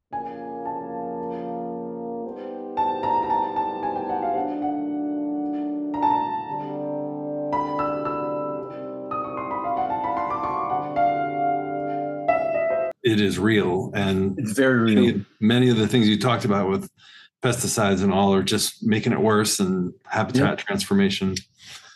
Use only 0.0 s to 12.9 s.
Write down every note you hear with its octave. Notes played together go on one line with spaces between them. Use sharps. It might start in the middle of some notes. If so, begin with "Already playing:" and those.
F2 C#3 F3 A#3 G#5
A5
G3 B3 D#4 G4 C5
A5
A#5
A#5
A5
A5
G#5
G5
F#5
F5
D#3 F#3 A3 D4 F#5
F#5
A#5
A5
A#5
D3 G3 C4
B5
E6
E6
C3 D#3 G3 C4
D#6
C#6
C6
B5
F5
F#5
A5
B5
C6
D6
C#6
D3 G3 C4 F#5
F5
E5
D#5
C5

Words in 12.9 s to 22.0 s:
it, it is real and it's very real. Many, many, of the things you talked about with pesticides and all are just making it worse and habitat yeah. transformation.